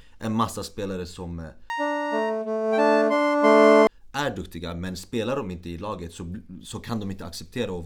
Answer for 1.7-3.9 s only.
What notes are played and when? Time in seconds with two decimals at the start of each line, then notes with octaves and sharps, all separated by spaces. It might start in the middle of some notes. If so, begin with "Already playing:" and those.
Already playing: A#5
1.79 D4
2.12 A3
2.45 A3
2.72 G5
2.78 D4 A5
3.10 D4 C6
3.43 A3 C6